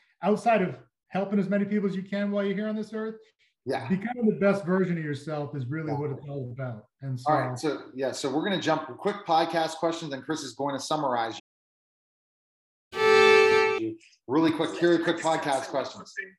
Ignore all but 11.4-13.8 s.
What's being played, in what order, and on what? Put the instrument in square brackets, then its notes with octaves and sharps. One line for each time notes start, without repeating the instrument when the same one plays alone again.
[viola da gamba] G4 A4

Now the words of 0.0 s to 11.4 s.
outside of helping as many people as you can while you're here on this earth. Yeah. Becoming the best version of yourself is really yeah. what it's all about. And so, all right. So yeah, so we're gonna jump quick podcast questions, and Chris is going to summarize